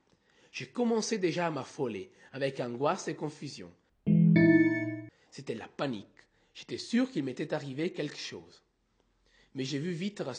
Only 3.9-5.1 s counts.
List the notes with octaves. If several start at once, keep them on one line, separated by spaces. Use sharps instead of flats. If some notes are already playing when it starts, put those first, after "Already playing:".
E3 G#3
A#2 D#4 E4 A6 C#7